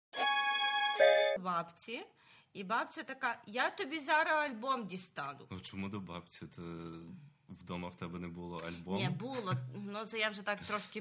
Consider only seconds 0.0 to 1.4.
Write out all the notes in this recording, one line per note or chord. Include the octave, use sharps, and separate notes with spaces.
G#5 C#6 G#6
G#4 C#5 D#5 F5 A6 C#7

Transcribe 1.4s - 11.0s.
бабці, і бабця така: я тобі зараз альбом дістану. Ну чому до бабці? Ти вдома в тебе не було альбому? Ні, було. Ну це я вже так трошки